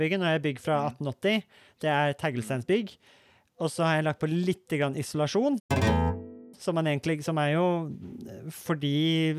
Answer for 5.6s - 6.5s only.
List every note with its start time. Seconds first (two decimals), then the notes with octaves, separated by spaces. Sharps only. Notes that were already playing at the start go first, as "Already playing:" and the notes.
5.71 C#3
5.76 C3
5.81 A2
5.87 E2